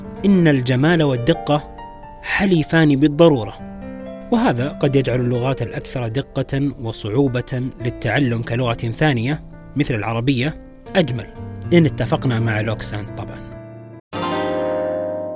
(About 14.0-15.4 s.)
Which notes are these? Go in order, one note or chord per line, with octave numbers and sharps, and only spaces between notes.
G2 F3 A#3
C4 F4
D#4 G4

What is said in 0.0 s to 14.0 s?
إن الجمال والدقة حليفان بالضرورة. وهذا قد يجعل اللغات الأكثر دقة وصعوبة للتعلم كلغة ثانية مثل العربية. أجمل. إن اتفقنا مع لوكسان طبعا.